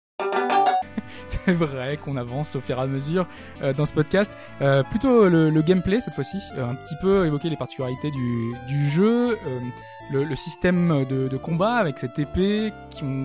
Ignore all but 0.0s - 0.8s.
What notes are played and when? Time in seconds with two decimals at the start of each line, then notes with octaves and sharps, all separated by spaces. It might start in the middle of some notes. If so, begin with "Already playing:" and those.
0.20 G3
0.32 G3 B3
0.50 D3 G4
0.66 C#5 F#5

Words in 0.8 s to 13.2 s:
c'est vrai qu'on avance au fur et à mesure euh, dans ce podcast. Euh, plutôt le, le gameplay cette fois-ci, euh, un petit peu évoquer les particularités du, du jeu, euh, le, le système de, de combat avec cette épée qui,